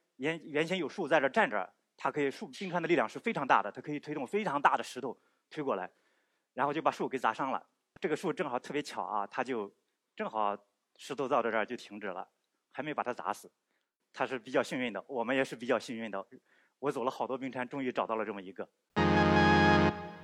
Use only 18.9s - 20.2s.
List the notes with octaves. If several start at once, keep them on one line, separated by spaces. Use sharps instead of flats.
F2 D#3 G#3 A#5
G#5
G#5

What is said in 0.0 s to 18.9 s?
原原先有树在这站着，它可以树冰川的力量是非常大的，它可以推动非常大的石头推过来，然后就把树给砸伤了。这个树正好特别巧啊，它就正好石头到这儿就停止了，还没把它砸死。它是比较幸运的，我们也是比较幸运的。我走了好多冰川，终于找到了这么一个。